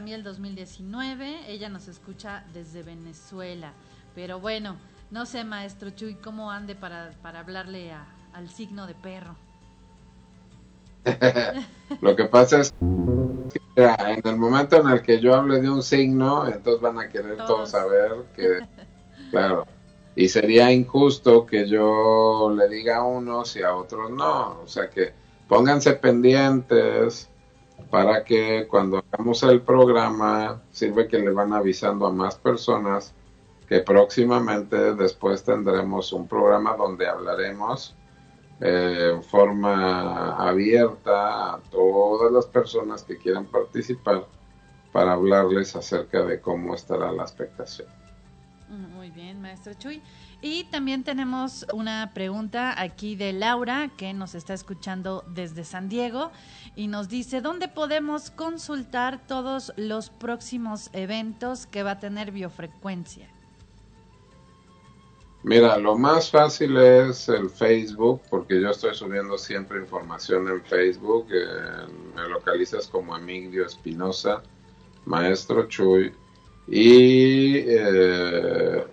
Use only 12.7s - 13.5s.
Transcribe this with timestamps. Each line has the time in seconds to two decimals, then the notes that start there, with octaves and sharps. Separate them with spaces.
12.81 F2
12.88 F#2
12.98 F2
13.07 B2
13.17 C3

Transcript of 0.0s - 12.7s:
mí el 2019? Ella nos escucha desde Venezuela, pero bueno, no sé, maestro Chuy, ¿cómo ande para, para hablarle al signo de perro? Lo que pasa es